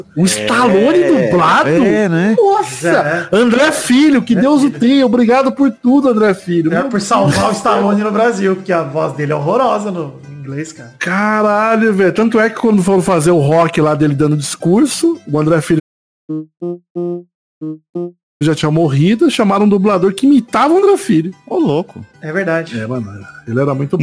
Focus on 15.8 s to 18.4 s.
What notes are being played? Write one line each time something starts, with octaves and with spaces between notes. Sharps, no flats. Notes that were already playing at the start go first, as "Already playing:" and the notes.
D#3
F3
F3
D#3
F3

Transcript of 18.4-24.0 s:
já tinha morrido, chamaram um dublador que imitava o André Filho. Ô, louco. É verdade. É, mano, ele era muito bom.